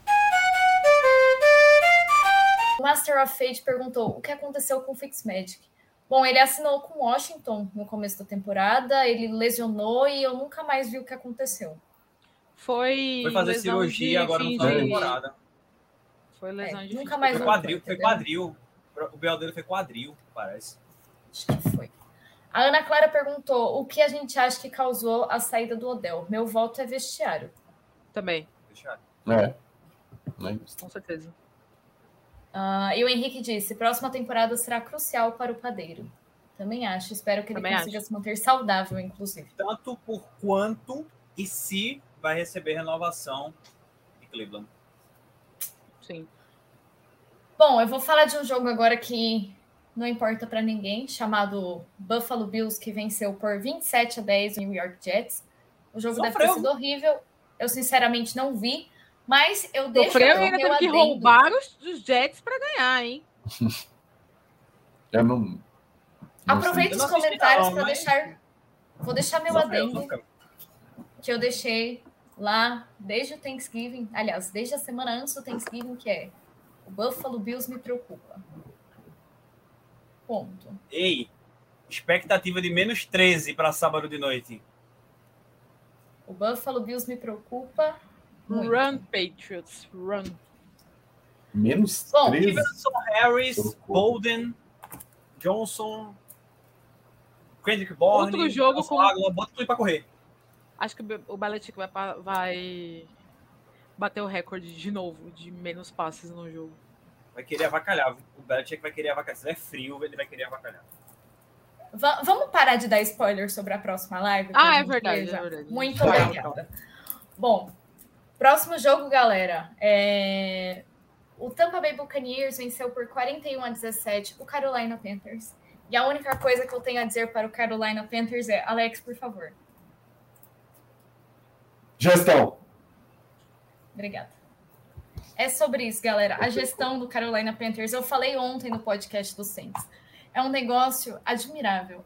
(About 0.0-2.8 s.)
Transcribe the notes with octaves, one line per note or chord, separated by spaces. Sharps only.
G#5
F#5
F#5
D5
C5
D5
F5
D6
G5
A#5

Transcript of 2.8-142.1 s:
Master of Fate perguntou o que aconteceu com o Fitzmagic. Bom, ele assinou com Washington no começo da temporada, ele lesionou e eu nunca mais vi o que aconteceu. Foi, foi fazer cirurgia agora no final da temporada. Foi lesão é, de nunca mais foi quadril, foi quadril. O BL dele foi quadril, parece. Acho que foi. A Ana Clara perguntou o que a gente acha que causou a saída do Odell. Meu voto é vestiário. Também. Vestiário. É. Com certeza. Uh, e o Henrique disse: próxima temporada será crucial para o padeiro. Também acho. Espero que ele Também consiga acho. se manter saudável, inclusive. Tanto por quanto e se vai receber renovação em Cleveland. Sim. Bom, eu vou falar de um jogo agora que não importa para ninguém, chamado Buffalo Bills, que venceu por 27 a 10 o New York Jets. O jogo Sofreu. deve ter sido horrível. Eu sinceramente não vi, mas eu deixo. Sofreu e ainda teve que roubar os, os Jets para ganhar, hein? eu não. não Aproveita os comentários para mas... deixar. Vou deixar meu Sofreu, adendo que eu deixei lá desde o Thanksgiving, aliás, desde a semana antes do Thanksgiving, que é o Buffalo Bills me preocupa. Ponto. Ei, expectativa de menos 13 para sábado de noite. O Buffalo Bills me preocupa muito. Run, Patriots, run. Menos Bom, Stevenson, Harris, Bolden, Johnson, Kendrick Bourne, Outro jogo com... Água, bota tudo para correr. Acho que o Belichick vai, vai bater o recorde de novo de menos passes no jogo. Vai querer avacalhar. O Belichick vai querer avacalhar. Se é frio, ele vai querer avacalhar. V vamos parar de dar spoiler sobre a próxima live? Ah, é verdade, é verdade. Muito obrigada. Bom, Próximo jogo, galera. É... O Tampa Bay Buccaneers venceu por 41 a 17 o Carolina Panthers. E a única coisa que eu tenho a dizer para o Carolina Panthers é: Alex, por favor. Gestão. Obrigada. É sobre isso, galera. A gestão do Carolina Panthers. Eu falei ontem no podcast do Saints. É um negócio admirável.